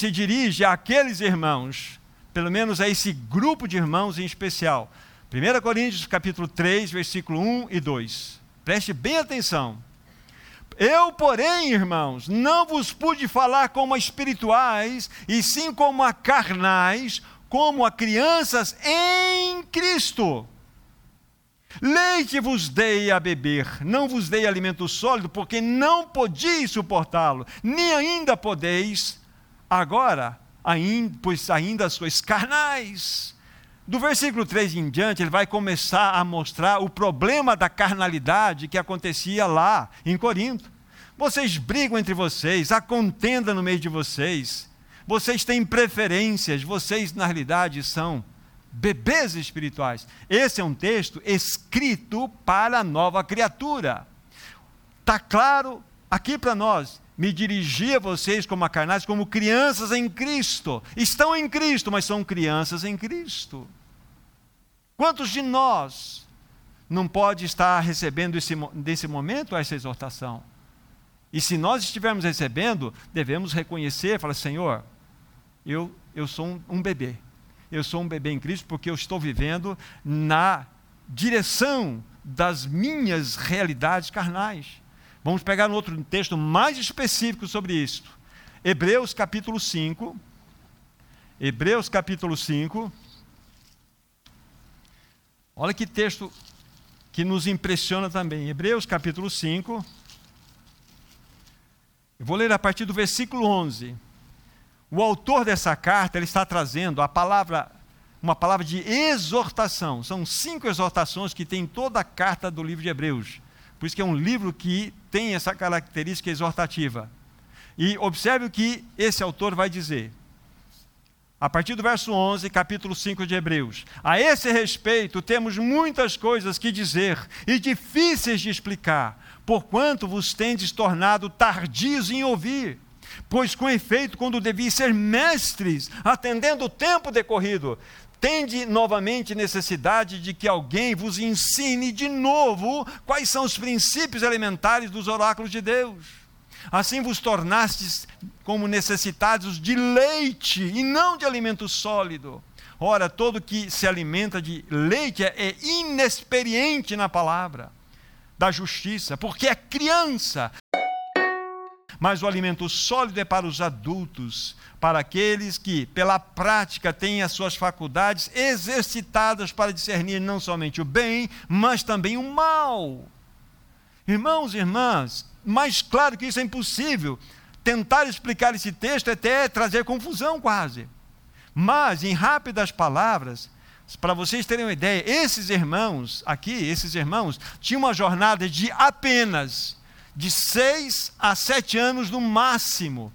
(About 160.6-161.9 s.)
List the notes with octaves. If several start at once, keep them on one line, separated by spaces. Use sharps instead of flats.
F#5
F#4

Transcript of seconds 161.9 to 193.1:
mas o alimento sólido é para os adultos, para aqueles que, pela prática, têm as suas faculdades exercitadas para discernir não somente o bem, mas também o mal. Irmãos e irmãs, mais claro que isso é impossível tentar explicar esse texto é até trazer confusão quase. Mas, em rápidas palavras, para vocês terem uma ideia, esses irmãos aqui, esses irmãos, tinham uma jornada de apenas de seis a sete anos no máximo.